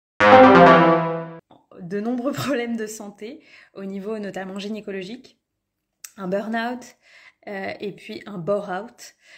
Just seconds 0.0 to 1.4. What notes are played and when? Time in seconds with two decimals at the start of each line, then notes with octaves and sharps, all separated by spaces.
0.20 G#2
0.32 C4
0.43 G3
0.55 F3
0.66 E3